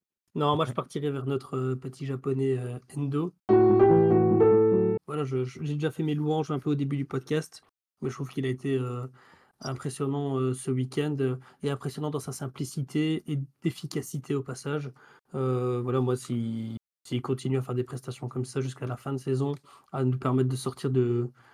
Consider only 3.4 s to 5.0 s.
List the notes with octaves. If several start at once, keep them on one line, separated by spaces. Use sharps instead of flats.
A2 F#4
A2
G4
E3
A2 F#4
A2
A4
A2
F#3